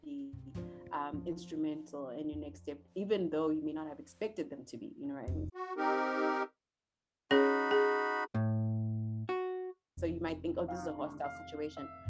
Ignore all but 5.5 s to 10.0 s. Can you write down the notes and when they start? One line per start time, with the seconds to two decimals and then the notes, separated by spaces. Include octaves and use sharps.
5.55 F#4
5.77 C4 D#4 G4 A#4
7.31 C#4 D#4 F#4 G#4 C#5 B5
7.71 G#4
8.34 A2
9.29 F#4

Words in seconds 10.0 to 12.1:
So you might think, oh, this is a hostile situation.